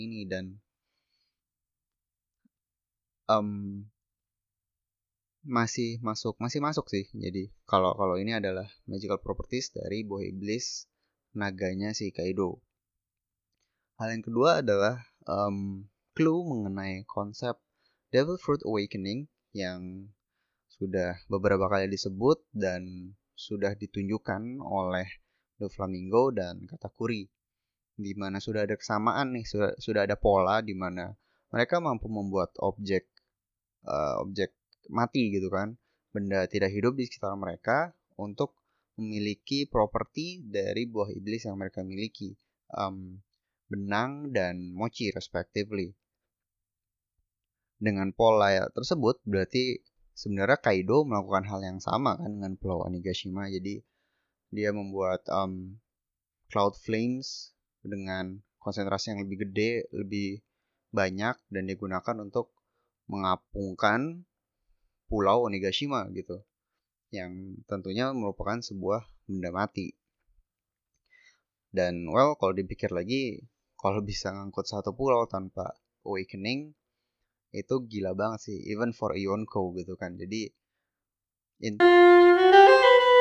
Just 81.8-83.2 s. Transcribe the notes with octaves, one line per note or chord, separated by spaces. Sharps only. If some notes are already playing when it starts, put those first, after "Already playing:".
Already playing: F4
F#4
G4
C5
B4
B4